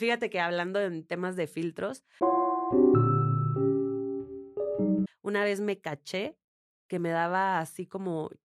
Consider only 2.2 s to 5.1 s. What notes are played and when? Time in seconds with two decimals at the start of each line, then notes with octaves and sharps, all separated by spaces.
2.21 E4 F4 C#5 F#5 C6
2.72 C4 D4 F#4 G4
2.94 A#2 D3 E6
3.56 C#4 G4
4.57 G#4 D5
4.79 F#3 G3 D#4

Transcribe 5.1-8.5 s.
una vez me caché que me daba así como